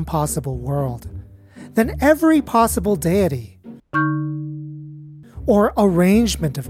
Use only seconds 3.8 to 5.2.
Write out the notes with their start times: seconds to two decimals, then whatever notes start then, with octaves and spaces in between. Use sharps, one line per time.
3.93 D3 D#4 C#6 F6 G6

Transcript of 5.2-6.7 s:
or arrangement of